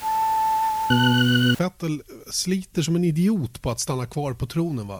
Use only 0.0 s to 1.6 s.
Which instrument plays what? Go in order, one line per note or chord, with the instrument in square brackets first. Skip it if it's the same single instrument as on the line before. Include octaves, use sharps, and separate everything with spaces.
[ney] A5
[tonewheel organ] B2 F#6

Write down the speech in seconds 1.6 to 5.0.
Vettel sliter som en idiot på att stanna kvar på tronen. Va?